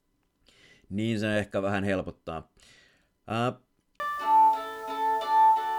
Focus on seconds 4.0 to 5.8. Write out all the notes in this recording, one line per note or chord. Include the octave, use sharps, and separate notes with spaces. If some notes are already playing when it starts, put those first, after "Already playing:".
Already playing: D5 D6
A3 D4 F#4
C#4 E4 A4
C#4 E4 A4
D4 F#4 A4 D5 D6
D4 F#4 A4